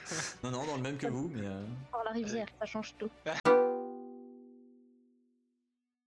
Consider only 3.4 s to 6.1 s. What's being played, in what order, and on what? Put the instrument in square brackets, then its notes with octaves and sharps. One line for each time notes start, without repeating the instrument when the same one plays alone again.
[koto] B3 F4 G4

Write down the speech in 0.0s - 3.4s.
non, non, dans le même que vous, mais. euh, Par la rivière, ça change tout.